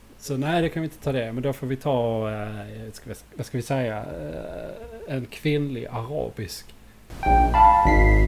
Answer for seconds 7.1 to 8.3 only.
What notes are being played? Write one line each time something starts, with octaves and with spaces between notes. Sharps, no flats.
A#1 G5
F5 A5 B5
G#1 B6 C7